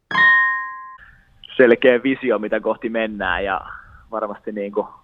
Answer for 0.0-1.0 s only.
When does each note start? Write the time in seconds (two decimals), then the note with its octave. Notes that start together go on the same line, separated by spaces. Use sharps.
0.11 G#6
0.14 C6
0.18 A#6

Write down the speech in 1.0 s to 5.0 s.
selkeä visio, mitä kohti mennään ja varmasti niin kuin